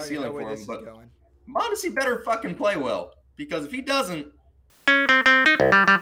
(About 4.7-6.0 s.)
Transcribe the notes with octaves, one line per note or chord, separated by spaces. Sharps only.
C#4
C4
C4
D#4
C2
G3
G3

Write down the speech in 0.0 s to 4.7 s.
I ceiling for him, but. Mondesi better fucking play well because if he doesn't,